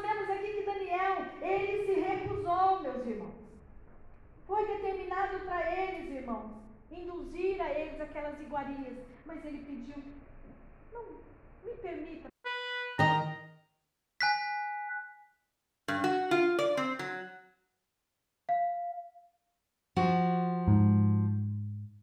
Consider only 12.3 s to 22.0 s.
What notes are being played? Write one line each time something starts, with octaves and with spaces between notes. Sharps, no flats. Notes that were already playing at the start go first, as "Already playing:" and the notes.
B4
D#3 D#5 A#5
G#5 F#6 B6
G2
F#4
F4
D5
C4
F#3
F5
F3 F#4
G#2